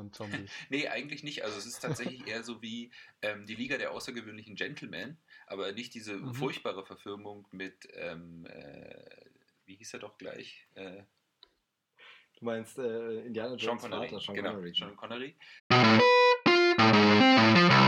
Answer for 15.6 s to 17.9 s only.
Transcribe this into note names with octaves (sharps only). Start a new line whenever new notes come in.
B2
A2
B4
F4
A2
G#2
C4
A2
F3
C2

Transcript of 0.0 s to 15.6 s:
und Zombies? Nee, eigentlich nicht. Also es ist tatsächlich eher so wie ähm, die Liga der außergewöhnlichen Gentlemen, aber nicht diese Mhm. furchtbare Verfilmung mit, ähm, äh, wie hieß er doch gleich? Äh, Du meinst äh, Indiana Jones Sean Connery. Vater, Sean genau, Connery. Sean Connery.